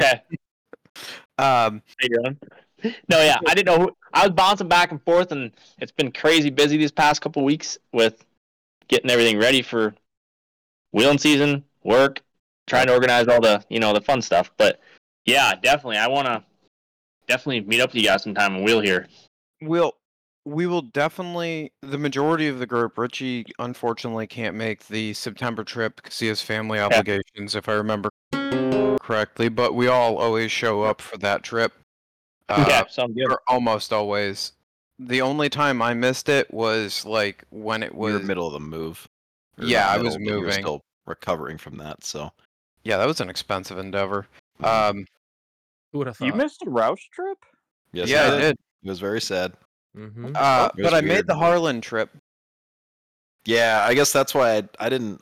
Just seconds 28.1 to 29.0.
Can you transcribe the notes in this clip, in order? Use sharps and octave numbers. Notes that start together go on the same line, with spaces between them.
C#4
C3
G#3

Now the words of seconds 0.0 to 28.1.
Okay. Um, How you doing? No, yeah, I didn't know who. I was bouncing back and forth, and it's been crazy busy these past couple weeks with getting everything ready for wheeling season, work, trying to organize all the you know the fun stuff. But yeah, definitely, I want to definitely meet up with you guys sometime and wheel here. we'll we will definitely the majority of the group. Richie unfortunately can't make the September trip because he has family obligations, if I remember